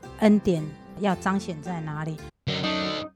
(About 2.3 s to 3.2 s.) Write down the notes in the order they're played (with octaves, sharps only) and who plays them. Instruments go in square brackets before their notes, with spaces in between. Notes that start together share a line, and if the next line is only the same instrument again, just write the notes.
[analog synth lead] F#2 [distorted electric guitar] D3 D#4
[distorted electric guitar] A3 D4 [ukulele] D#4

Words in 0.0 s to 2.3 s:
恩典要彰显在哪里。